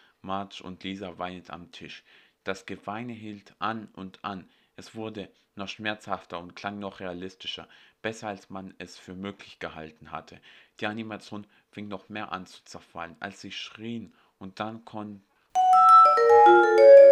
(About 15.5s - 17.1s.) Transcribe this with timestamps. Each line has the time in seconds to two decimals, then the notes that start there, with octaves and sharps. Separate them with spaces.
15.55 F#5
15.73 E6
15.89 E6
16.05 D5
16.17 A#4
16.30 G#5
16.46 F4
16.63 A4
16.78 C#5
16.97 D5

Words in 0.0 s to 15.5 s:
Marge und Lisa weinend am Tisch. Das Geweine hielt an und an. Es wurde noch schmerzhafter und klang noch realistischer, besser als man es für möglich gehalten hatte. Die Animation fing noch mehr an zu zerfallen, als sie schrien, und dann konnten